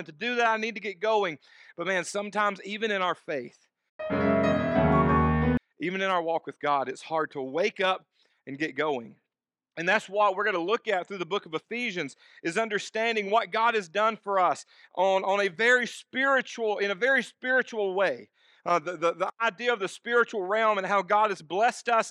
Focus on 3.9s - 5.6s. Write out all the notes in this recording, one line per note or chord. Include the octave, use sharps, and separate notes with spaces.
D#5
F#2 C#3 G#3
E5
E1 D#5
E5
E5
D#2 C#3 F#3 F#5
C#6
D#2 C#6
B3